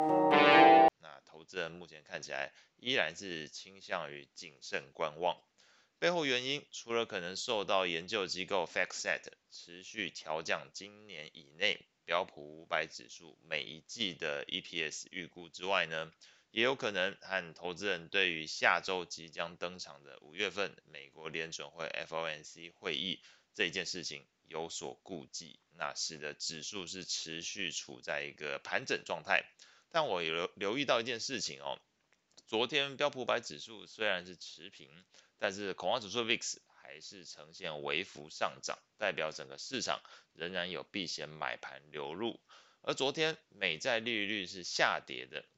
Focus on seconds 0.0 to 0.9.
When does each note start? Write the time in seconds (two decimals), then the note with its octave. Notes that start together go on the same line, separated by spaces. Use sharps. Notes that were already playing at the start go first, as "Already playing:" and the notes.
Already playing: D#3
0.09 F#3
0.30 D3 G3
0.52 E3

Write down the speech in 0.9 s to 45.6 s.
那投资人目前看起来依然是倾向于谨慎观望。背后原因除了可能受到研究机构 FactSet 持续调降今年以内标普五百指数每一季的 EPS 预估之外呢，也有可能和投资人对于下周即将登场的五月份美国联准会 FOMC 会议 这件事情有所顾忌，那使得指数是持续处在一个盘整状态。但我有留，留意到一件事情哦，昨天标普百指数虽然是持平，但是恐慌指数 VIX 还是呈现微幅上涨，代表整个市场 仍然有避险买盘流入。而昨天美债利率是下跌的。